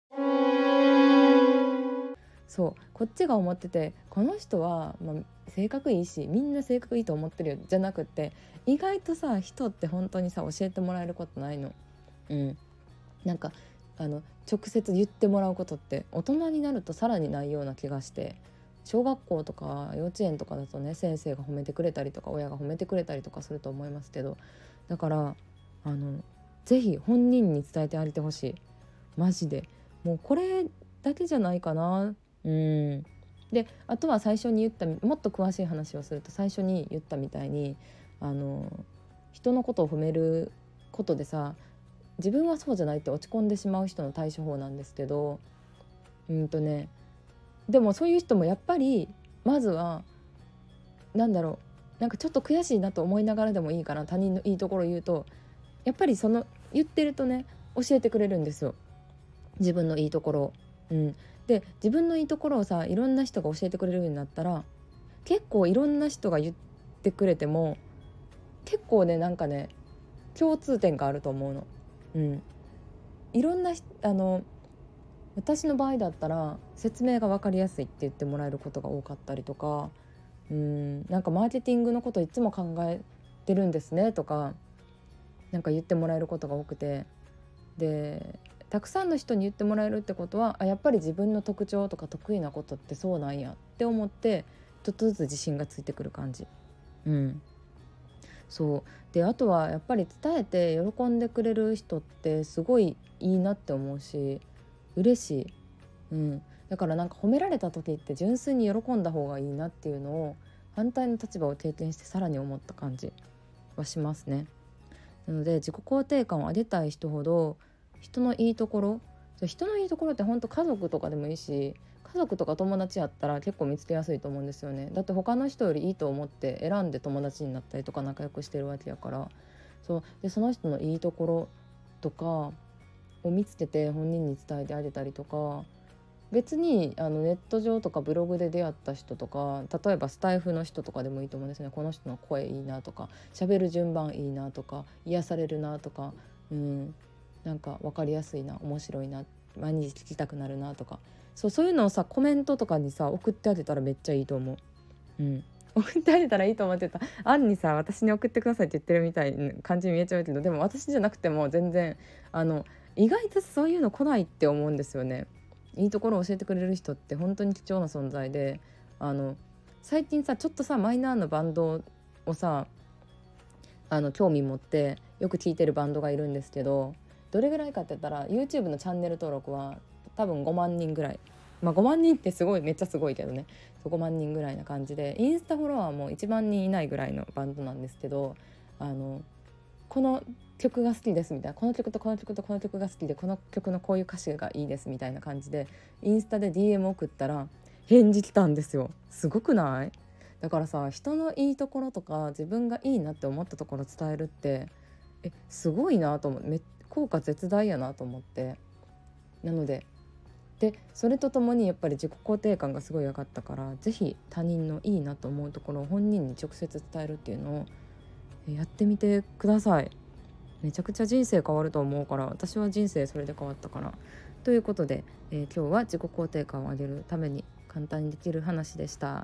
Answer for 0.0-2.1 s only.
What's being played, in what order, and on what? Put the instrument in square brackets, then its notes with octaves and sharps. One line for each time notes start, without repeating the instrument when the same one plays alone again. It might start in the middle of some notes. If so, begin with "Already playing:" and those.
[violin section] C4 C#4 B4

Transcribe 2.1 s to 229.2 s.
そうこっちが思っててこの人は、まあ、性格いいしみんな性格いいと思ってるよじゃなくって意外とさ人って本当にさ教えてもらえることないの。うん、なんかあの直接言ってもらうことって大人になるとさらにないような気がして小学校とか幼稚園とかだとね先生が褒めてくれたりとか親が褒めてくれたりとかすると思いますけどだからあの是非本人に伝えてあげてほしい。マジで。もうこれだけじゃないかな。うん。であとは最初に言ったもっと詳しい話をすると最初に言ったみたいにあの人のことを褒めることでさ自分はそうじゃないって落ち込んでしまう人の対処法なんですけどうんとねでもそういう人もやっぱりまずは何だろうなんかちょっと悔しいなと思いながらでもいいから他人のいいところ言うとやっぱりその言ってるとね教えてくれるんですよ。自分のいいところ。うん、で自分のいいところをさいろんな人が教えてくれるようになったら結構いろんな人が言ってくれても結構ねなんかね共通点があると思うの。うん、いろんなあの私の場合だったら説明が分かりやすいって言ってもらえることが多かったりとかうんなんかマーケティングのこといつも考えてるんですねとかなんか言ってもらえることが多くてでたくさんの人に言ってもらえるってことはあやっぱり自分の特徴とか得意なことってそうなんやって思ってちょっとずつ自信がついてくる感じ。うんそうであとはやっぱり伝えて喜んでくれる人ってすごいいいなって思うし嬉しい、うん、だからなんか褒められた時って純粋に喜んだ方がいいなっていうのを反対の立場を経験してさらに思った感じはしますね。なので自己肯定感を上げたい人ほど人のいいところ？人のいいところって本当家族とかでもいいし家族とか友達やったら結構見つけやすいと思うんですよね。だって他の人よりいいと思って選んで友達になったりとか仲良くしてるわけやから。そう。でその人のいいところとかを見つけて本人に伝えてあげたりとか別にあのネット上とかブログで出会った人とか例えばスタイフの人とかでもいいと思うんですね。この人の声いいなとか喋る順番いいなとか癒されるなとか。うん。なんか分かりやすいな面白いな毎日聞きたくなるなとかそうそういうのをさコメントとかにさ送ってあげたらめっちゃいいと思う。うん送ってあげたらいいと思ってたあんにさ私に送ってくださいって言ってるみたいな感じに見えちゃうけどでも私じゃなくても全然あの意外とそういうの来ないって思うんですよね。いいところを教えてくれる人って本当に貴重な存在であの最近さちょっとさマイナーなバンドをさあの興味持ってよく聴いてるバンドがいるんですけど どれぐらいかって言ったら YouTube のチャンネル登録は 多分5万人ぐらい。まあ5万人ってすごいめっちゃすごいけどね。5万人ぐらいな感じでインスタフォロワーも1万人いないぐらいのバンドなんですけど あのこの曲が好きですみたいなこの曲とこの曲とこの曲が好きでこの曲のこういう歌詞がいいですみたいな感じで インスタで DM 送ったら 返事来たんですよ。すごくない？だからさ人のいいところとか自分がいいなって思ったところ伝えるってえすごいなと思っ効果絶大やなと思って。なのででそれとともにやっぱり自己肯定感がすごい上がったから是非他人のいいなと思うところを本人に直接伝えるっていうのをやってみてください。めちゃくちゃ人生変わると思うから私は人生それで変わったから。ということで、えー、今日は自己肯定感を上げるために簡単にできる話でした。